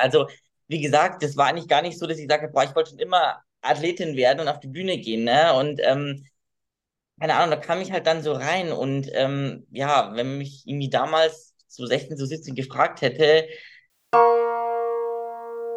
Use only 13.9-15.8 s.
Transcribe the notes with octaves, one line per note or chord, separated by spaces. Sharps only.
A#3 C#6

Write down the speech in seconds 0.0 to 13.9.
Also, wie gesagt, das war eigentlich gar nicht so, dass ich habe, boah, ich wollte schon immer Athletin werden und auf die Bühne gehen, ne? Und ähm, keine Ahnung, da kam ich halt dann so rein und ähm, ja, wenn mich irgendwie damals so 16, so 17 gefragt hätte,